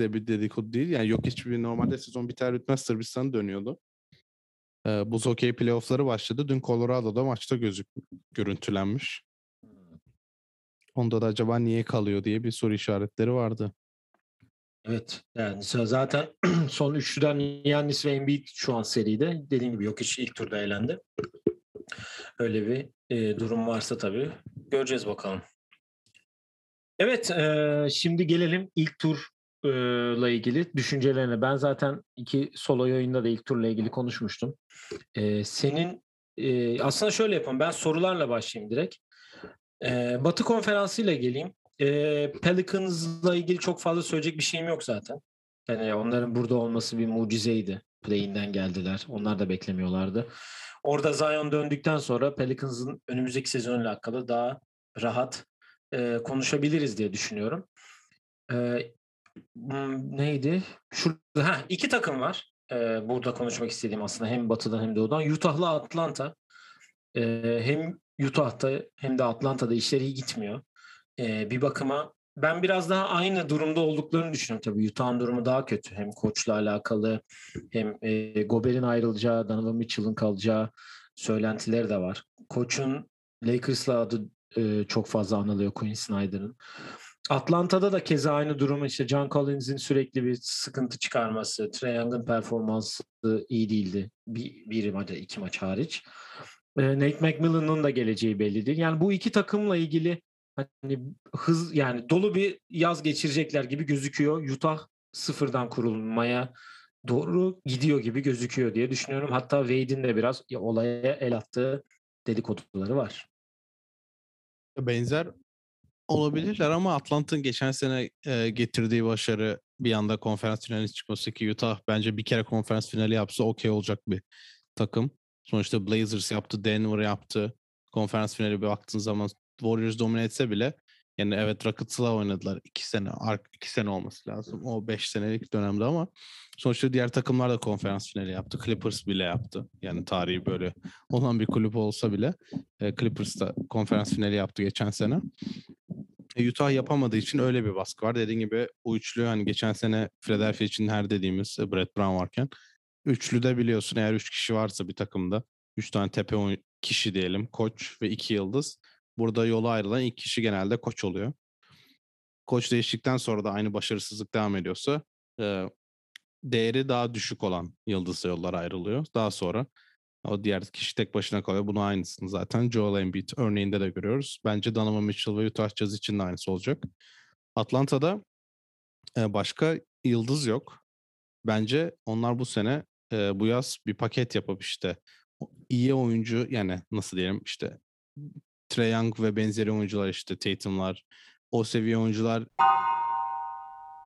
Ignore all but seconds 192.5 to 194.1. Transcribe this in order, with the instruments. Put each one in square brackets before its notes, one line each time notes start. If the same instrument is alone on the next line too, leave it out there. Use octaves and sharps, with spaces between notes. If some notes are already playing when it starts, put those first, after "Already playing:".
[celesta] G5 A#5 C6 D#6 F#6